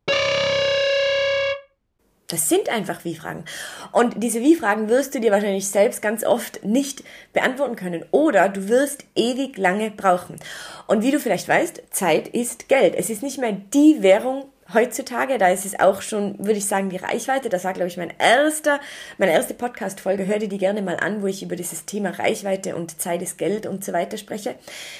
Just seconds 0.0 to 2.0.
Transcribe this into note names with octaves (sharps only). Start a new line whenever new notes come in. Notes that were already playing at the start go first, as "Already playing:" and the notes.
C#5 D5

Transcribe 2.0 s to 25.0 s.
Das sind einfach Wie-Fragen. Und diese Wie-Fragen wirst du dir wahrscheinlich selbst ganz oft nicht beantworten können oder du wirst ewig lange brauchen. Und wie du vielleicht weißt, Zeit ist Geld. Es ist nicht mehr die Währung heutzutage, da ist es auch schon, würde ich sagen, die Reichweite. Das war, glaube ich, mein erster, meine erste Podcast-Folge. Hör dir die gerne mal an, wo ich über dieses Thema Reichweite und Zeit ist Geld und so weiter spreche.